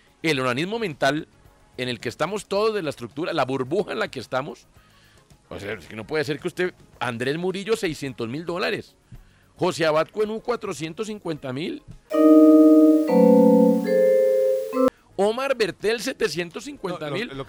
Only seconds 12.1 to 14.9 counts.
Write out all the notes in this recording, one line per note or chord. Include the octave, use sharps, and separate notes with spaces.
D4 D#4 A#4 D5 D#5
F#3 A3 A#3 C#4 B4 C5
G#4 A4 C5
C4 B4 C5 D6 E6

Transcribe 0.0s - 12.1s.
el organismo mental en el que estamos todos de la estructura, la burbuja en la que estamos, o sea, es que no puede ser que usted, Andrés Murillo, 600 mil dólares, José Abad Cuenú, 450 mil,